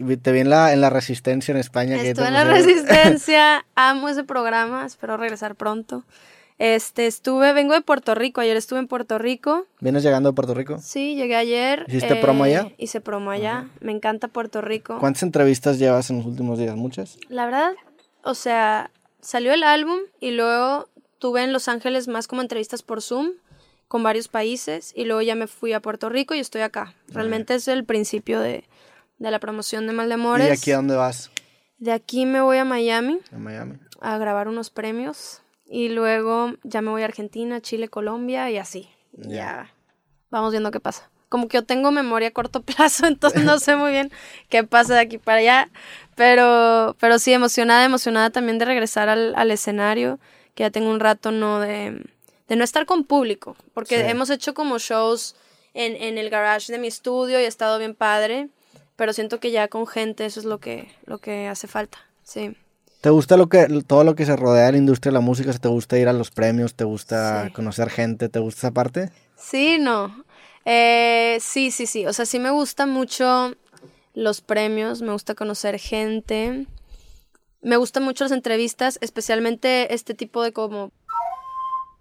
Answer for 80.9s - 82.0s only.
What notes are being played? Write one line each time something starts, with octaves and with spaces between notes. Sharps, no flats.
E6
A#5
F5
F#5
C6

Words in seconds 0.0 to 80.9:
vi- te vi en la, en la Resistencia en España. que Estuve en la Resistencia, amo ese programa, espero regresar pronto. Este, estuve, vengo de Puerto Rico, ayer estuve en Puerto Rico. ¿Vienes llegando a Puerto Rico? Sí, llegué ayer. ¿Hiciste promo allá? Hice promo allá. Me encanta Puerto Rico. ¿Cuántas entrevistas llevas en los últimos días? ¿Muchas? La verdad, o sea, salió el álbum y luego tuve en Los Ángeles más como entrevistas por Zoom con varios países y luego ya me fui a Puerto Rico y estoy acá. Realmente es el principio de, de la promoción de Mal de Amores. ¿Y aquí a dónde vas? De aquí me voy a Miami A Miami. a grabar unos premios y luego ya me voy a Argentina, Chile, Colombia y así. Ya. Ya. Vamos viendo qué pasa. Como que yo tengo memoria a corto plazo, entonces no sé muy bien qué pasa de aquí para allá. Pero, pero sí, emocionada, emocionada también de regresar al, al escenario, que ya tengo un rato no de, de no estar con público, porque Sí. hemos hecho como shows en, en el garage de mi estudio y ha estado bien padre, pero siento que ya con gente eso es lo que, lo que hace falta, sí. ¿Te gusta lo que, todo lo que se rodea de la industria de la música? ¿Te gusta ir a los premios? ¿Te gusta Sí. conocer gente? ¿Te gusta esa parte? Sí, no. Eh, sí, sí, sí. O sea, sí me gusta mucho los premios, me gusta conocer gente. Me gustan mucho las entrevistas, especialmente este tipo de como